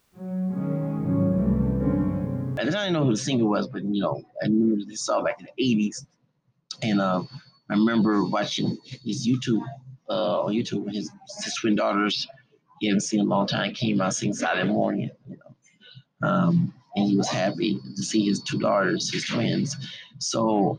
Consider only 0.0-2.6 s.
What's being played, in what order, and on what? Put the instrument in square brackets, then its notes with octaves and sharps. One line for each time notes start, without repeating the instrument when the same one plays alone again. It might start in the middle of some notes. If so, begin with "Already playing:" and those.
[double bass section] F#3
D#3 G#3 C#4
G#1 C#3 F3 F#3 C#4
C2 C3 E3 G3 A3
G1 D#2 D3 F#3 C4 C#4
C3 G#3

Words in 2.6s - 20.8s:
at the time I didn't know who the singer was, but you know, I remember this song back in the 80s, and uh, I remember watching his YouTube uh, on YouTube when his, his twin daughters he hadn't seen in a long time came out singing Silent Morning. You know, um, and he was happy to see his two daughters, his twins. So